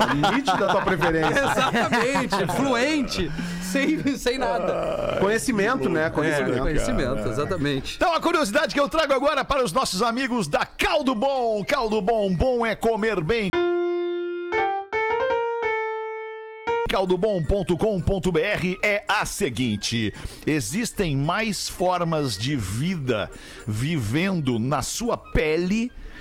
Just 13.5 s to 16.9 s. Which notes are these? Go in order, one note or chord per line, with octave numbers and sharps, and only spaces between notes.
F4
A4
G4
A4
A#4
C5
A#4
A4
A#4